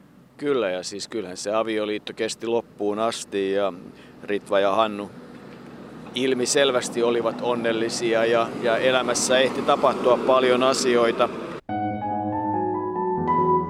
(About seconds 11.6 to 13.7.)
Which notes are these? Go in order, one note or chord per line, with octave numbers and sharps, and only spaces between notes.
G#2 F#5
G#2
G#5
G#2
G#2 A5
F#3 G#5
F#3 B5
F#3 A5
E2
B5
F#3